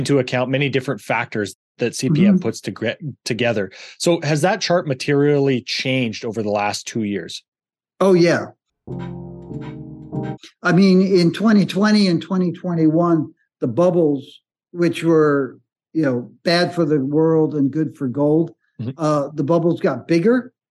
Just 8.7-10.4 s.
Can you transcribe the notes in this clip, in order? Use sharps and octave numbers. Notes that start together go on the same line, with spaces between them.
C2 C3 F3 C4
D2 C3 D#3
D2 C3 D#3 G3 C4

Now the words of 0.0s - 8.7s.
into account many different factors that CPM Mhm. puts to, together. So, has that chart materially changed over the last two years? Oh yeah.